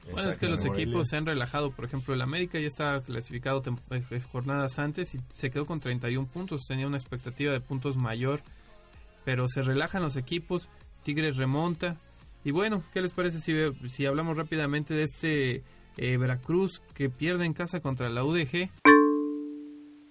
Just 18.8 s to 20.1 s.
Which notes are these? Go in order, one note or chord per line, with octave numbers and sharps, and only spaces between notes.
D4 A4 C#6 A6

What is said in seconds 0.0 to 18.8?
Bueno, es que los equipos se han relajado. Por ejemplo, el América ya estaba clasificado tem- eh, jornadas antes y se quedó con 31 puntos. Tenía una expectativa de puntos mayor, pero se relajan los equipos. Tigres remonta. Y bueno, ¿qué les parece si, ve- si hablamos rápidamente de este eh, Veracruz que pierde en casa contra la UDG?